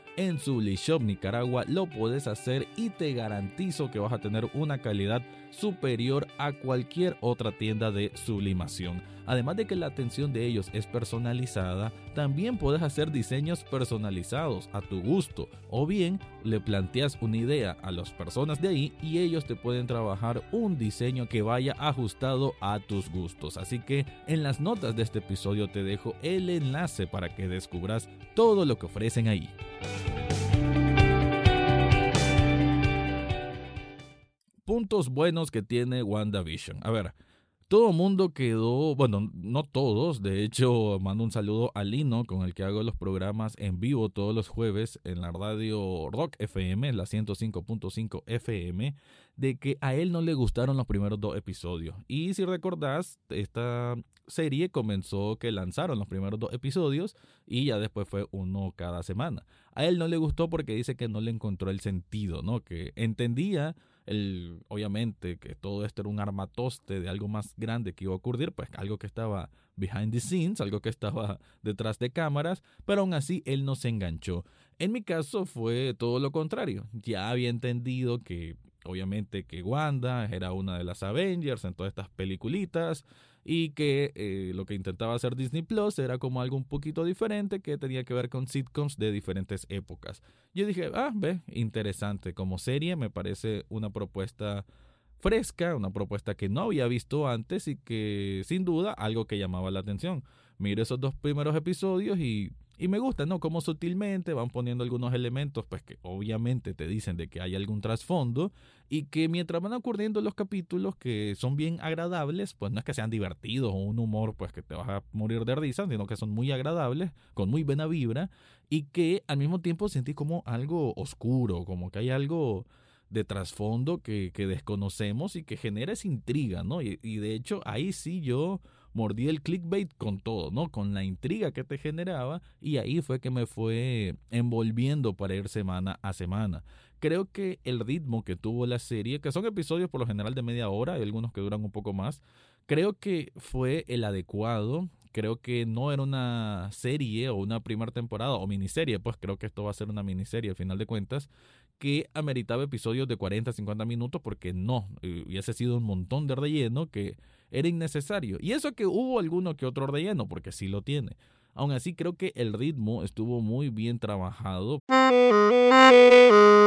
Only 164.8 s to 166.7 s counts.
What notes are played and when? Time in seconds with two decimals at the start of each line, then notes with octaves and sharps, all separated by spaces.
164.91 C4
165.10 B3
165.31 G#3
165.51 B3
165.71 C4
165.91 B3
166.10 B3
166.30 G#3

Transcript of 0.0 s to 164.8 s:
en Sublishop Nicaragua lo puedes hacer y te garantizo que vas a tener una calidad superior a cualquier otra tienda de sublimación. Además de que la atención de ellos es personalizada, también puedes hacer diseños personalizados a tu gusto o bien le planteas una idea a las personas de ahí y ellos te pueden trabajar un diseño que vaya ajustado a tus gustos. Así que en las notas de este episodio te dejo el enlace para que descubras todo lo que ofrecen ahí. Puntos buenos que tiene WandaVision. A ver, todo mundo quedó, bueno, no todos, de hecho mando un saludo a Lino con el que hago los programas en vivo todos los jueves en la radio Rock FM, la 105.5 FM, de que a él no le gustaron los primeros dos episodios. Y si recordás, esta serie comenzó que lanzaron los primeros dos episodios y ya después fue uno cada semana. A él no le gustó porque dice que no le encontró el sentido, ¿no? Que entendía el, obviamente que todo esto era un armatoste de algo más grande que iba a ocurrir, pues algo que estaba behind the scenes, algo que estaba detrás de cámaras, pero aún así él no se enganchó. En mi caso fue todo lo contrario. Ya había entendido que obviamente que Wanda era una de las Avengers en todas estas peliculitas y que eh, lo que intentaba hacer Disney Plus era como algo un poquito diferente que tenía que ver con sitcoms de diferentes épocas. Yo dije, ah, ve, interesante, como serie me parece una propuesta fresca, una propuesta que no había visto antes y que sin duda algo que llamaba la atención. Miro esos dos primeros episodios y y me gusta, ¿no? Como sutilmente van poniendo algunos elementos, pues que obviamente te dicen de que hay algún trasfondo y que mientras van ocurriendo los capítulos que son bien agradables, pues no es que sean divertidos o un humor pues que te vas a morir de risa, sino que son muy agradables, con muy buena vibra y que al mismo tiempo sentí como algo oscuro, como que hay algo de trasfondo que, desconocemos y que genera esa intriga, ¿no? Y de hecho ahí sí yo mordí el clickbait con todo, ¿no? Con la intriga que te generaba y ahí fue que me fue envolviendo para ir semana a semana. Creo que el ritmo que tuvo la serie, que son episodios por lo general de media hora, hay algunos que duran un poco más, creo que fue el adecuado. Creo que no era una serie o una primera temporada o miniserie, pues creo que esto va a ser una miniserie al final de cuentas, que ameritaba episodios de 40, 50 minutos porque no, hubiese sido un montón de relleno que era innecesario. Y eso que hubo alguno que otro relleno, porque sí lo tiene. Aún así creo que el ritmo estuvo muy bien trabajado,